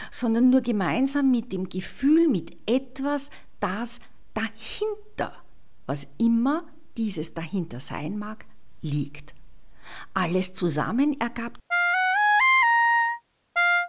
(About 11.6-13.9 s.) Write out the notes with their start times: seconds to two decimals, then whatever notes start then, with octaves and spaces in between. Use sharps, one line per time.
11.71 F5
11.94 F#5
12.17 G#5
12.41 C6
12.63 A#5
13.56 F5